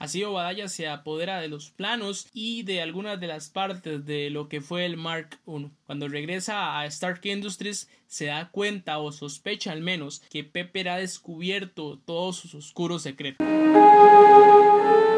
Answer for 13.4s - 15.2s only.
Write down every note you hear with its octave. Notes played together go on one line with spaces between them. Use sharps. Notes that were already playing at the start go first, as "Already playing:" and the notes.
Already playing: D#4
G#4
A4